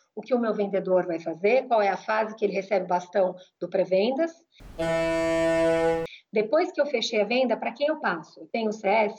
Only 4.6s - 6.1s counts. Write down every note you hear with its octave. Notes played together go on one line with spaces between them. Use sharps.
E3